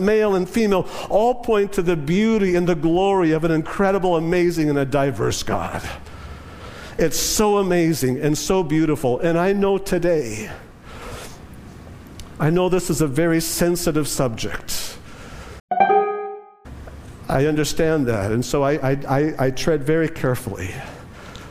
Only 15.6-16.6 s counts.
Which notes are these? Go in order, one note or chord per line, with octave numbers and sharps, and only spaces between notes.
F#5
G5
G#4